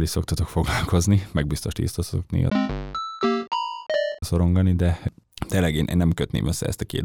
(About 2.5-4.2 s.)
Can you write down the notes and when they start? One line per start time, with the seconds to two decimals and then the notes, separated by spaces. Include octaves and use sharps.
2.51 G#3 C4
2.69 G1
2.95 E6
3.22 A#3 G4 E6
3.52 A#5 B5
3.90 D5 D#5